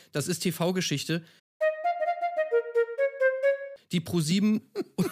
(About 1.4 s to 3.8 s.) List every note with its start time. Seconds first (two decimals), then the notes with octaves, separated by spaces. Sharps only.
1.61 D#5
1.84 F5
2.00 D#5
2.06 F5
2.21 F5
2.37 D#5
2.52 A#4
2.75 A#4
2.98 C#5
3.20 C5
3.43 C#5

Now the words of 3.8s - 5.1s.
Die Pro7